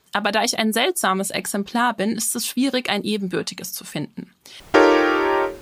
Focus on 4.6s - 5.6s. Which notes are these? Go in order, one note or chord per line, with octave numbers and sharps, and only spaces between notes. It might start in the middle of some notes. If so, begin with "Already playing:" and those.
D#4 F4 G4 A4 A#4 C#5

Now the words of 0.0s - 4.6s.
Aber da ich ein seltsames Exemplar bin, ist es schwierig, ein ebenbürtiges zu finden.